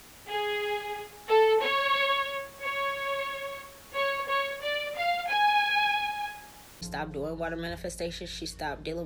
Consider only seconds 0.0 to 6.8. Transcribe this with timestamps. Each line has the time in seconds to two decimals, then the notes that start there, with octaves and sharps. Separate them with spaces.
0.28 G#4
1.28 A4
1.61 C#5
2.62 C#5
3.95 C#5
4.28 C#5
4.62 D5
4.96 F5
5.29 G#5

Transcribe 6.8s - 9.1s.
stopped doing water manifestation she stopped dealing